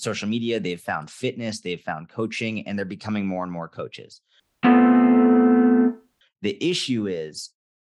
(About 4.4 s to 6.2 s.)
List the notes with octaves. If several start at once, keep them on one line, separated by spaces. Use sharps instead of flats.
A3 B3 C4 F4 A4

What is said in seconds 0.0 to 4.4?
social media, they've found fitness, they've found coaching, and they're becoming more and more coaches.